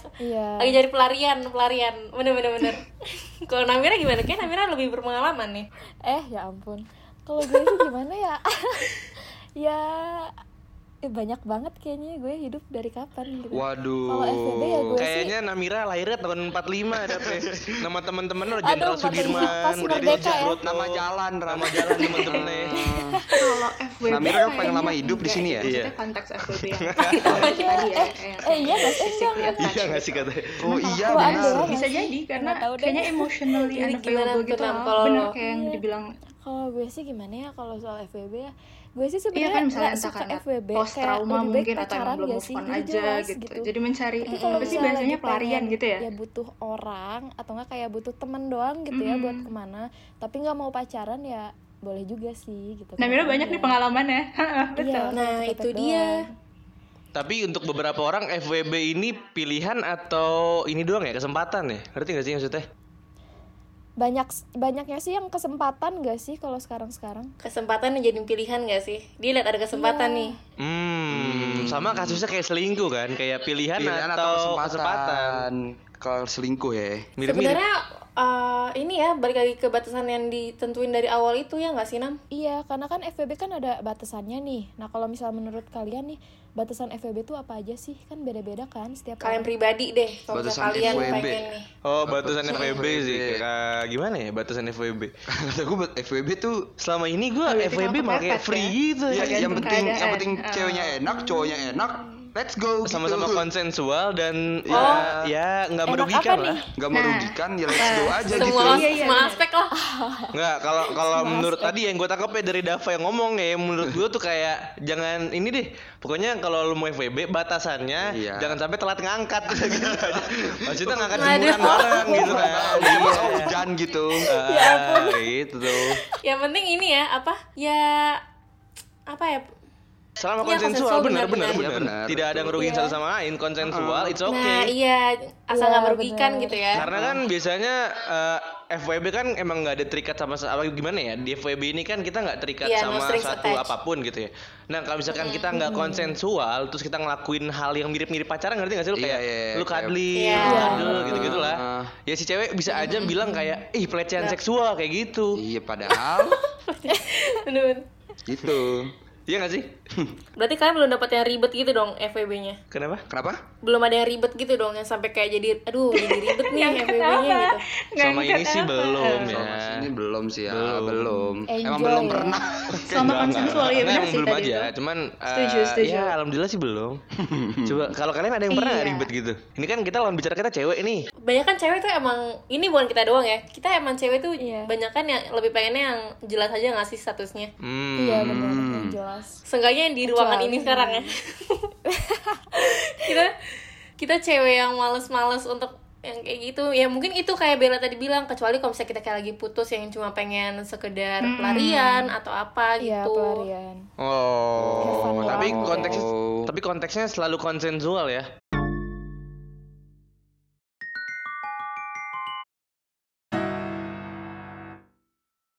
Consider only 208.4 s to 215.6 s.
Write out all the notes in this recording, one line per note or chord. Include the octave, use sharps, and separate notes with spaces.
G1 D3 G#3 F4 C#6 A6
A#6
F#6
C7
D6
G#5
D6
D7
C7
C6
F#7
G1 C2 E4 F#4 D#5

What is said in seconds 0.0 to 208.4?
Iya. lagi jadi pelarian, pelarian, bener-bener bener. kalau Namira gimana? Kayak Namira lebih berpengalaman nih. Eh, ya ampun. Kalau gue sih gimana ya? ya eh, banyak banget kayaknya gue hidup dari kapan gitu. Waduh. Kalau FVB ya gue sih Kayaknya Namira lahirnya tahun 45 ada apa ya? Nama teman-teman lo Jenderal 45 Sudirman, udah merdeka ya. Nama jalan, nama jalan teman-temannya. Kalau FWB Namira kan kayaknya lama hidup di enggak sini ya? Maksudnya Iya. konteks FWB yang tadi ya eh iya nggak sih? physically Enggak, attached Iya nggak sih katanya? Oh iya benar. bisa sih? jadi karena kayaknya emotionally unavailable gitu kalau bener lo? kayak yang dibilang Kalau gue sih gimana ya kalau soal FWB ya? Gue sih Iya sebenarnya kan misalnya entah suka karena FWB post trauma mungkin atau pacaran emang belum gak move sih? on Jadi aja jelas gitu. gitu. Jadi mencari Tapi apa kalau sih misalnya biasanya pelarian pengen, gitu ya? Ya butuh orang atau enggak kayak butuh temen doang gitu ya buat ke mana. Tapi nggak mau pacaran ya boleh juga sih gitu. Nah, Mira banyak nih enggak? pengalamannya. Betul. Iya, Nah, itu dia. doang. Tapi untuk beberapa orang FWB ini pilihan atau ini doang ya kesempatan ya? Ngerti gak sih maksudnya? Banyak banyaknya sih yang kesempatan gak sih kalau sekarang-sekarang? Kesempatan yang jadi pilihan gak sih? Dia lihat ada kesempatan Iya. nih. Hmm, sama kasusnya kayak selingkuh kan, kayak pilihan, Pilihan atau, atau kesempatan. kesempatan. Kalau selingkuh ya. Mirip-mirip. Sebenarnya eh, ini ya balik lagi ke batasan yang ditentuin dari awal itu ya nggak sih Nam? Iya, karena kan FWB kan ada batasannya nih. Nah, kalau misal menurut kalian nih, batasan FWB itu apa aja sih? Kan beda-beda kan setiap Kalian orang. pribadi deh kalau misalnya Batasan kalian FWB. pengen nih. Oh, batasan FWB FWB. sih. Kayak gimana ya batasan FWB? Kata gue buat FWB tuh Selama ini malah kayak kepepet free ya? gitu ya, ya. yang penting yang penting ceweknya enak, cowoknya enak. Let's go Sama-sama gitu. konsensual dan Oh. ya ya nggak merugikan apa lah. nih? Nggak Nah. merugikan ya let's go aja gitu. semua Iya, iya, semua bener. aspek lah. Nggak, kalau kalau menurut tadi yang gue tangkap ya dari Dava yang ngomong ya, menurut gue tuh kayak jangan ini deh. Pokoknya kalau lu mau FWB batasannya Iya. jangan sampai telat ngangkat gitu. Maksudnya ngangkat jemuran bareng gitu kan. Iya, masa hujan gitu. Ah, gitu tuh. Yang penting ini ya apa? Ya apa ya? Selama Iya, konsensual konsensual, benar benar, benar. Iya, Tidak ada ngerugiin satu sama lain, konsensual it's okay. Nah iya asal nggak merugikan bener. gitu ya. Karena kan biasanya eh, FWB kan emang nggak ada terikat sama se- apa gimana ya di FWB ini kan kita nggak terikat Iya, sama satu attached. apa pun gitu ya. Nah kalau misalkan kita nggak konsensual terus kita ngelakuin hal yang mirip-mirip pacaran ngerti nggak sih lu kayak lu cuddling, Iya. lu cuddle gitu-gitu lah. Ah. Ya si cewek bisa aja bilang kayak ih pelecehan seksual kayak gitu. Iya padahal Bener-bener. gitu. Iya nggak sih? Berarti kalian belum dapat yang ribet gitu dong FWB-nya. Kenapa? Kenapa? Belum ada yang ribet gitu dong yang sampai kayak jadi aduh jadi ribet nih FWB-nya gitu. Sama ini sih belum ya. Sama sini belum sih ya, Belum. belum. Enjoy Emang belum ya. pernah. Selama Enggak, konsensual iya Enggak, benar sih belum tadi aja, itu. cuman Setuju, eh, setuju. ya alhamdulillah sih belum. Coba kalau kalian ada yang pernah Iya. ribet gitu? Ini kan kita lawan bicara kita cewek nih. Banyak kan cewek tuh emang ini bukan kita doang ya. Kita emang cewek tuh Iya. banyak kan yang lebih pengennya yang jelas aja ngasih statusnya. Hmm. Iya, benar, yang jelas. Seenggaknya yang di ruangan Kecuali- ini sekarang ya. kita kita cewek yang males-males untuk yang kayak gitu ya mungkin itu kayak Bella tadi bilang kecuali kalau misalnya kita kayak lagi putus yang cuma pengen sekedar pelarian atau apa Iya, gitu pelarian. Oh, fun tapi konteksnya Oh. tapi konteksnya selalu konsensual ya.